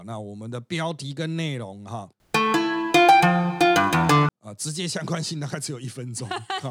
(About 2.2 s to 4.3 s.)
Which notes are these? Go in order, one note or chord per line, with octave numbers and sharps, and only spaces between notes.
A3
E4
F4
G5
F3
F4
G2
E2
D3